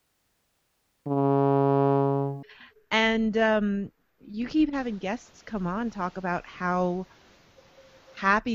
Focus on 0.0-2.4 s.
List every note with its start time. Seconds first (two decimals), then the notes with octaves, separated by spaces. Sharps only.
1.08 C#3